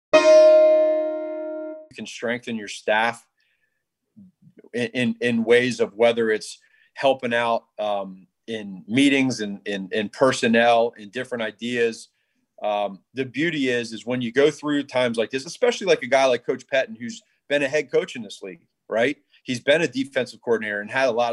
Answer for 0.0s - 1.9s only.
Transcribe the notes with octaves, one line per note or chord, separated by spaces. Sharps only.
D#4 F4 D#5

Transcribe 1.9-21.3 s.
can strengthen your staff in in, in ways of whether it's helping out um, in meetings and in, in personnel and different ideas. Um, the beauty is, is when you go through times like this, especially like a guy like Coach Pettine, who's been a head coach in this league, right? He's been a defensive coordinator and had a lot